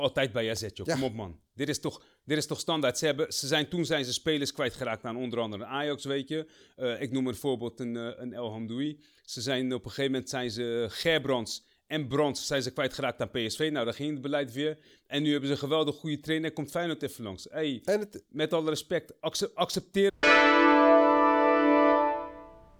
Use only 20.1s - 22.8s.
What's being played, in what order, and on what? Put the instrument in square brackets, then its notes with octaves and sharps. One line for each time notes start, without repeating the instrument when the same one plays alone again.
[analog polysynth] D4 E4 A4 B4 D5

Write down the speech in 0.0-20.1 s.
altijd bij AZ, joh. Kom op, man. Dit is toch, dit is toch standaard. Ze hebben, ze zijn, toen zijn ze spelers kwijtgeraakt aan onder andere Ajax, weet je. Uh, ik noem een voorbeeld een, een El Hamdoui. Ze zijn op een gegeven moment zijn ze Gerbrands en Brons zijn ze kwijtgeraakt aan PSV. Nou, daar ging het beleid weer. En nu hebben ze een geweldig goede trainer. Komt Feyenoord even langs. Hey, het... Met alle respect, accepteer